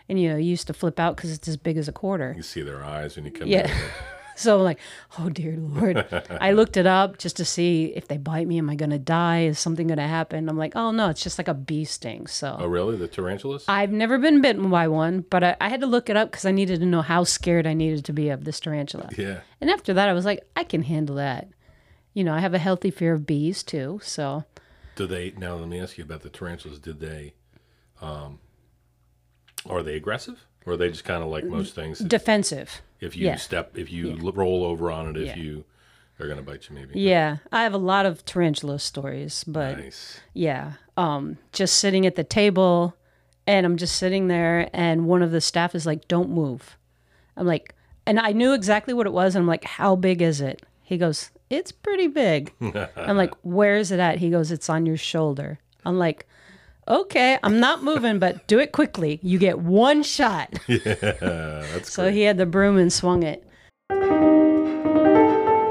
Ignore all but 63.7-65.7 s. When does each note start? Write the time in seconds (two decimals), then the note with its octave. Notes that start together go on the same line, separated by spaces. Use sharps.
63.90 G4
64.01 G4
64.10 D#4
64.22 D#4
64.85 D#4
64.95 D#4
65.05 G4
65.15 A4
65.47 A4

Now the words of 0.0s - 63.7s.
And you know, you used to flip out because it's as big as a quarter. You see their eyes when you come Yeah. So I'm like, oh dear Lord. I looked it up just to see if they bite me, am I gonna die? Is something gonna happen? I'm like, oh no, it's just like a bee sting. So Oh, really? The tarantulas? I've never been bitten by one, but I, I had to look it up because I needed to know how scared I needed to be of this tarantula. yeah. And after that, I was like, I can handle that. You know, I have a healthy fear of bees too. So Do they, now let me ask you about the tarantulas. Did they, um, are they aggressive? Or are they just kind of like most things? defensive. If you yeah. step, if you l- roll over on it, if Yeah. you, they're going to bite you maybe. Yeah, I have a lot of tarantula stories, but Nice. yeah um just sitting at the table and i'm just sitting there and one of the staff is like don't move i'm like and i knew exactly what it was and i'm like how big is it he goes it's pretty big. I'm like where is it at? He goes it's on your shoulder. I'm like okay i'm not moving but do it quickly. You get one shot. Yeah, That's so he had the broom and swung it